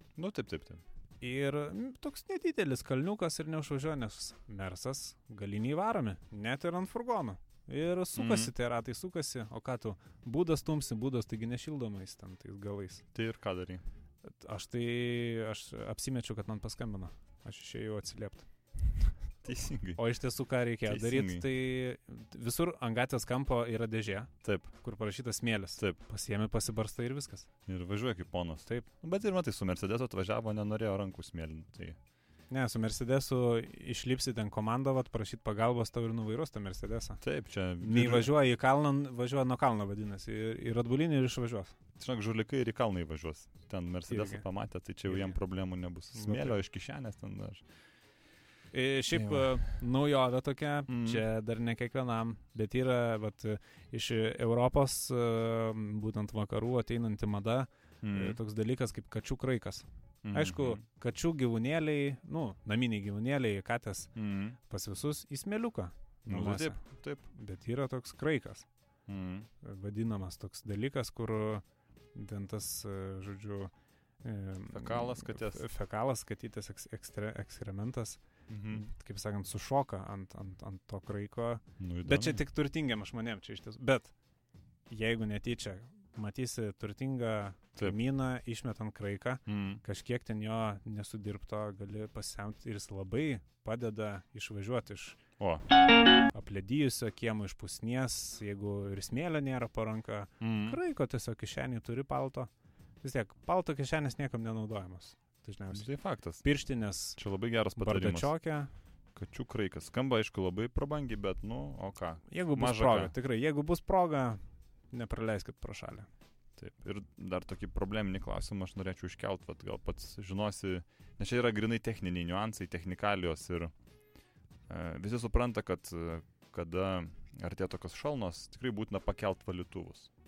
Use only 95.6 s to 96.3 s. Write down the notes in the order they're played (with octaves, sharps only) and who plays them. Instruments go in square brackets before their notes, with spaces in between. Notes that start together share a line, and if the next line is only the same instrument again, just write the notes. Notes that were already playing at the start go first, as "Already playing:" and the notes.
[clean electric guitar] C#4 F#5
A#3 A#4
C#4 F#4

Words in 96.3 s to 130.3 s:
aplėdijusio kiemo iš pusnies, jeigu ir smėlio nėra paranka. Mhm. Kraiko tiesiog kišenį turi palto. Vis tiek, palto kišenės niekam nenaudojamos. Dažniausiai. Tai faktas. Pirštinės Čia labai geras patarimas. bardačiokia. Kačių kraikas. Skamba, aišku, labai prabangiai, bet, nu, o ką. Jeigu bus Maža proga, ką. tikrai, jeigu bus proga, nepraleiskit pro šalį. Taip. Ir dar tokį probleminį klausimą aš norėčiau iškelt, vat, gal pats žinosi, nes čia yra grinai techniniai niuansai, technikalijos ir e, visi supranta, kad kada artėja tokios šalnos, tikrai būtina pakelt valytuvus.